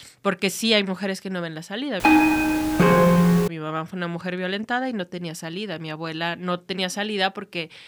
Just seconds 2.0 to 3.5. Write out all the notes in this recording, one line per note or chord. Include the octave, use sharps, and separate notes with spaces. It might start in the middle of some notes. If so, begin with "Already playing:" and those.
D#4 G#5
F3 F#4 G#4 C5